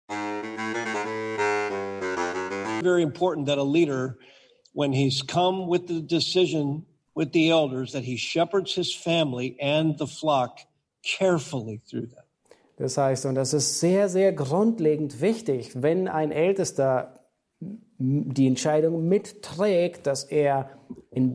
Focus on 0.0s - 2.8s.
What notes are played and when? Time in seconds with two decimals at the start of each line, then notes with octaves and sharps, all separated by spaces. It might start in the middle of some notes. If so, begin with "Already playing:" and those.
0.09 G#2
0.42 A2
0.57 A2
0.74 A#2
0.84 A2
0.93 G#2
1.05 A2
1.37 G#2
1.69 G2
2.01 F#2
2.17 F2
2.33 F#2
2.50 G2
2.65 A2